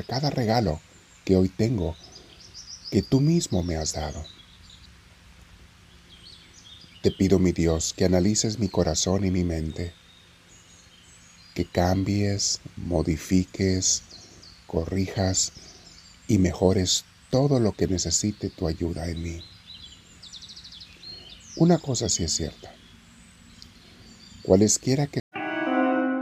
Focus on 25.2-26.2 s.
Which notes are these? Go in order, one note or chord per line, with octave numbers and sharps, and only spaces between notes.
D#4 E4 F#4 G4 F#5
C4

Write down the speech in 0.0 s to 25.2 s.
cada regalo que hoy tengo, que tú mismo me has dado. Te pido, mi Dios, que analices mi corazón y mi mente que cambies, modifiques, corrijas y mejores todo lo que necesite tu ayuda en mí. Una cosa sí es cierta. Cualesquiera que